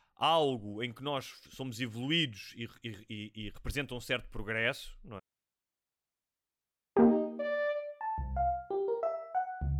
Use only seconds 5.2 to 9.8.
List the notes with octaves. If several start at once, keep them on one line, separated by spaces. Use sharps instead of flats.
A#3 D#4 G4
D5
A5
C2
F5
G4
A#4
E5
F#5
C#2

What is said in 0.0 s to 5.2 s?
algo em que nós somos evoluídos e, e- e- e representa um certo progresso, não